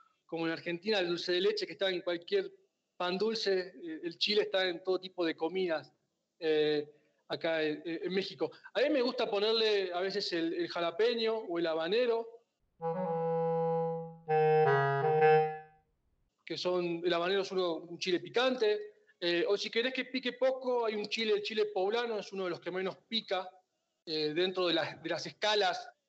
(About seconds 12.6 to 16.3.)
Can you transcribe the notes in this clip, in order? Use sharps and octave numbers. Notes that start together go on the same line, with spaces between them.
E3
F#3
E3
D#3
C#3
D#3
D#3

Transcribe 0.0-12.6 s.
como en Argentina el dulce de leche que está en cualquier pan dulce, eh, el chile está en todo tipo de comidas. Eh, acá en, México. A mí me gusta ponerle a veces el, jalapeño o el habanero,